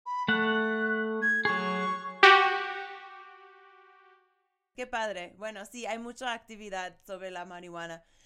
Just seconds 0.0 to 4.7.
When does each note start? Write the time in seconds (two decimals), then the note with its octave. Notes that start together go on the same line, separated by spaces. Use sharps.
0.06 B5
0.28 A3 F#5 F#6
1.22 G#6
1.45 F#3 G#4 C#6
2.23 F#4 G4